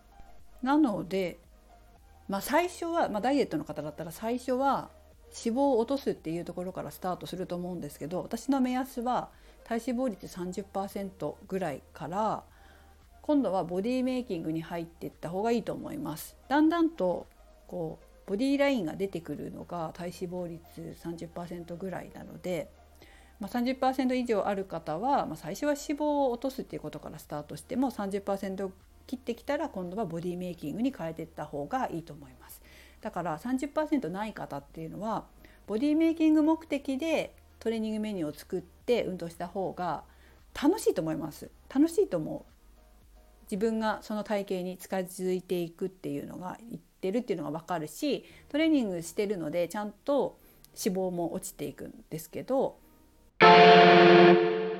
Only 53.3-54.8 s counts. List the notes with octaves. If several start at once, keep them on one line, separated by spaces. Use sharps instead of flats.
F3 F#3 F4 A4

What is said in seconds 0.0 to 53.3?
なので、まあ、最初は、まあ、ダイエットの方だったら最初は脂肪を落とすっていうところからスタートすると思うんですけど私の目安は 体脂肪率30%ぐらいから 今度はボディメイキングに入っていった方がいいと思います。だんだんと こうボディーラインが出てくるのが体脂肪率30%ぐらいなので、まあ、30%以上ある方は、まあ、最初は脂肪を落とすっていうことからスタートしても30% 切ってきたら今度はボディメイキングに変えていった方がいいと思います。だから30%ない方っていうのは ボディメイキング目的でトレーニングメニューを作って運動した方が楽しいと思います楽しいと思う自分がその体型に近づいていくっていうのがってるっていうのが分かるしトレーニングしてるのでちゃんと脂肪も落ちていくんですけど